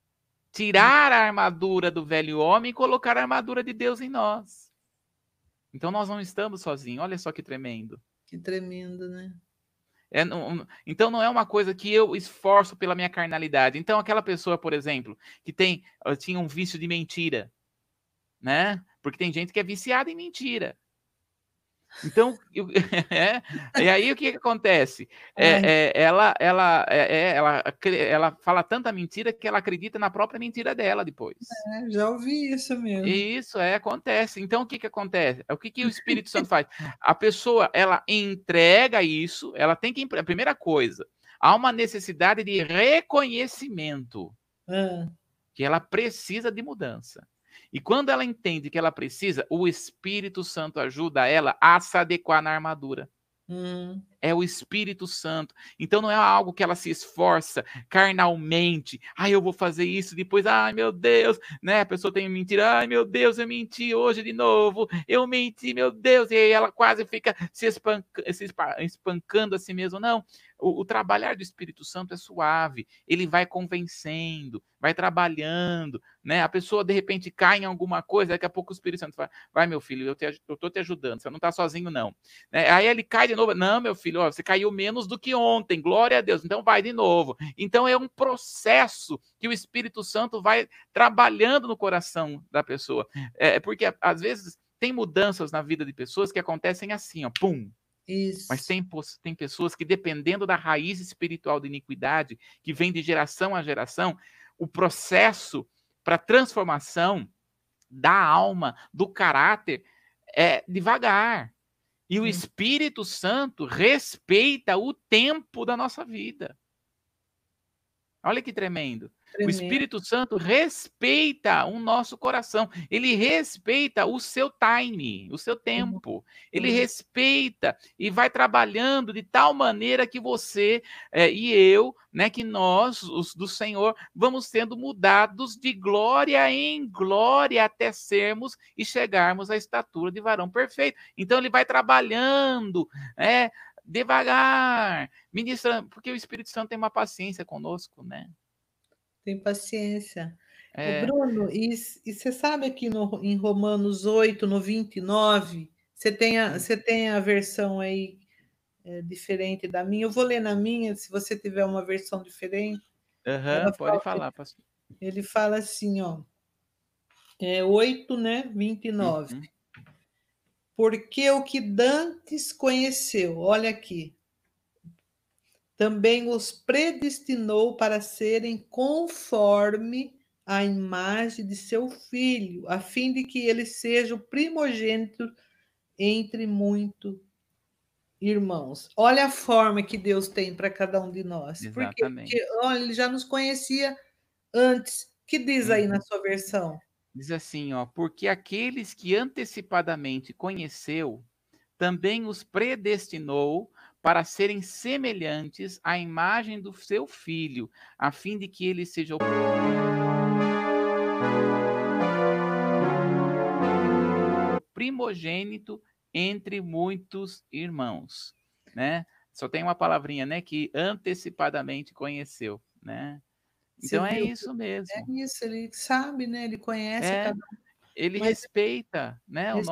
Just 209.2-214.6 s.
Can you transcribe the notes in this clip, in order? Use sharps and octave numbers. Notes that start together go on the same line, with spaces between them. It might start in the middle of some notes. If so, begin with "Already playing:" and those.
Already playing: A2 G#3 D4 G#4 C#5
D3 G#3 D4 G#4
G#3 D4 G#4 D5
B2 G#3 D4 G#4 B4
F3 B3 F4 B4 D5
D3 F#3 C#4 F4
F#2 F3 B3 F4 A4